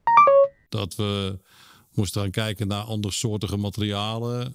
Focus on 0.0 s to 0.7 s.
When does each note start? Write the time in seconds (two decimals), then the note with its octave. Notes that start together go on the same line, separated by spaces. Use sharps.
0.07 A#5
0.17 D6
0.27 C#5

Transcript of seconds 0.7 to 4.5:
Dat we moesten gaan kijken naar andersoortige materialen.